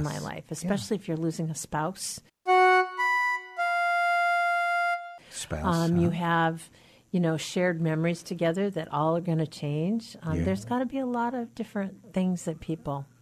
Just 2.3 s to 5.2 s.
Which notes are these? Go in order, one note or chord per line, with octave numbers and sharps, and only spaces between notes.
F#4 F#5
B5
F5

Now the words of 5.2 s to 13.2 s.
Spouse, Um, you uh-huh. have you know shared memories together that all are going to change. Um, Yeah. There's got to be a lot of different things that people